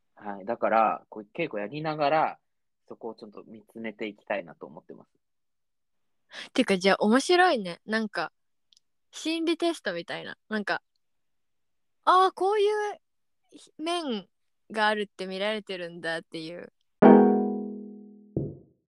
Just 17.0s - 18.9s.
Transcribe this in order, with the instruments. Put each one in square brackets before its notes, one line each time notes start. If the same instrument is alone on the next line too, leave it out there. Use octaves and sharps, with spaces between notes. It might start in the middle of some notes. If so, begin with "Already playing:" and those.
[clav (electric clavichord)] G#3 B3 E4 F#4 A#4 G5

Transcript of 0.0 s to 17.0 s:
はい。だから、こう稽古やりながら、そこをちょっと見つめていきたいなと思ってます。てかじゃあ面白いねなんか心理テストみたいななんかああこういう面があるって見られてるんだっていう